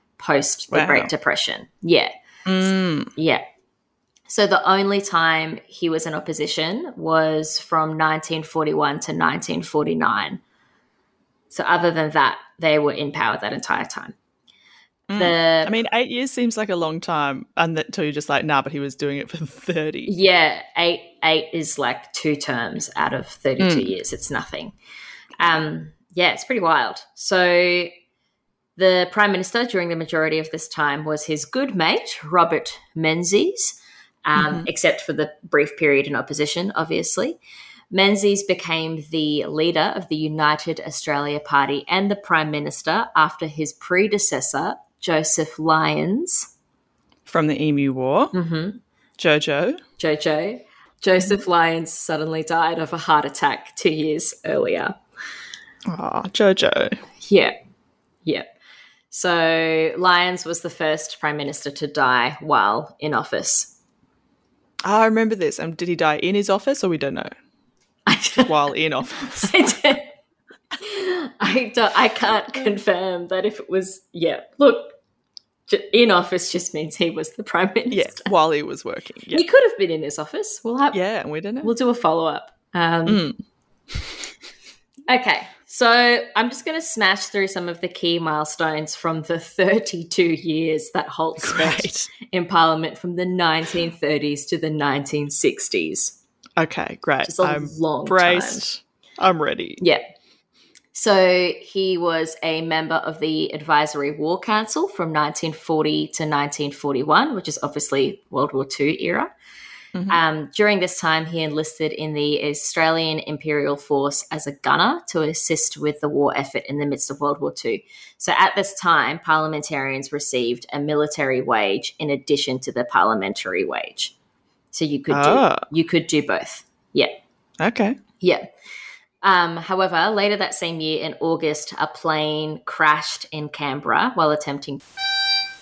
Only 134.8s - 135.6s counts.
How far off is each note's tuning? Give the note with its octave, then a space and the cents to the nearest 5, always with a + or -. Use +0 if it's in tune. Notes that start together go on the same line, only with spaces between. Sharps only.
G5 -5